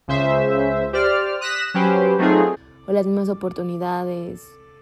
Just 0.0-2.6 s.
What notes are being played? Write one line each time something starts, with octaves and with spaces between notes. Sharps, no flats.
C#2 C#3 C5 E5
G4 C5 D5 F6
D#6 F#6 A#6 B6 E7
F#3 C#4 G4 B4 C5
F#3 A3 C4 D#4 F4 G#4